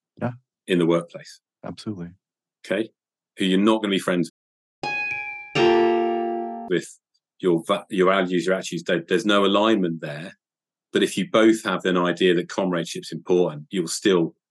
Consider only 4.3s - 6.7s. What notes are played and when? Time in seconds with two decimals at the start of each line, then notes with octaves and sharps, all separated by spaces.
4.83 G#5
5.11 D7
5.55 A#3 F4 G4 A4 F7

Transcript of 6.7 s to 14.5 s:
with. Your, your values, your attitudes, there's no alignment there. But if you both have an idea that comradeship's important, you'll still